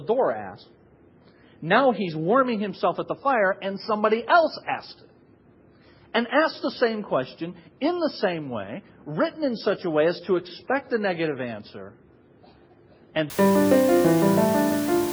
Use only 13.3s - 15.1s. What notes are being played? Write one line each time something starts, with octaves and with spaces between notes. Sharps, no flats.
G3
D4
C4
F4
E3
G3
A3
D4
D4
F4